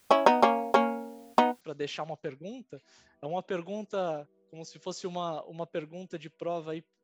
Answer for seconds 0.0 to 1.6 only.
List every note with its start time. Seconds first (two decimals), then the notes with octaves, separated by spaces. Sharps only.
0.11 C#4 E4
0.26 B3 D#4
0.42 A#3 C#4
0.74 A#3 C#4
1.38 B3 D#4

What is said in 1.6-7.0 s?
Para deixar uma pergunta, é uma pergunta como se fosse uma, uma pergunta de prova aí